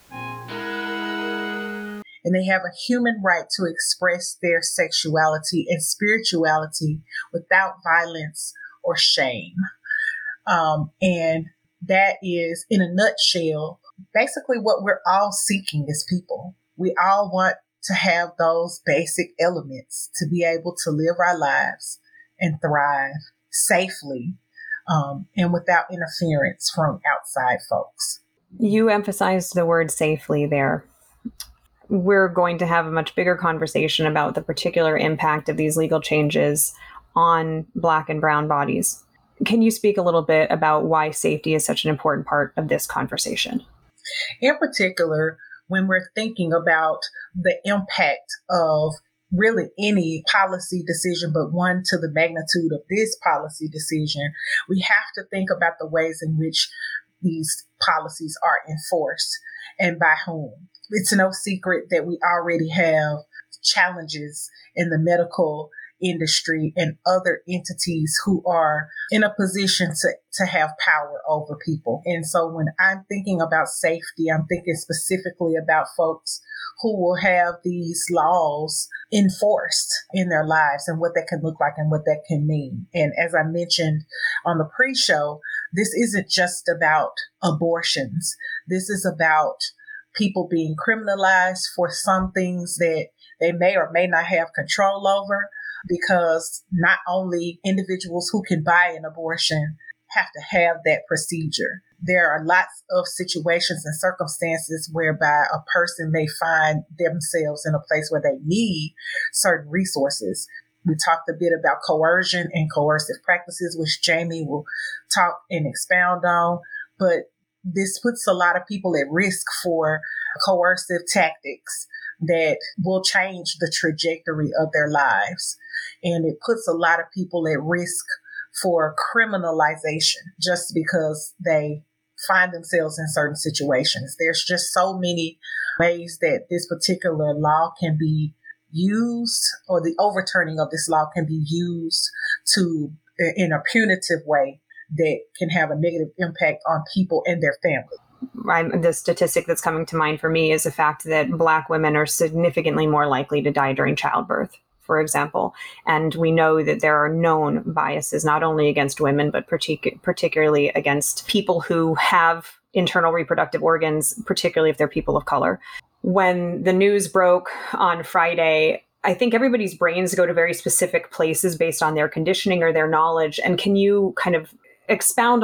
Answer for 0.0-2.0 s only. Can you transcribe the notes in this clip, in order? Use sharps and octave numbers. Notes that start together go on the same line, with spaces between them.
A#1 C4 G#5
G#3 E4 A#4 F#5 E6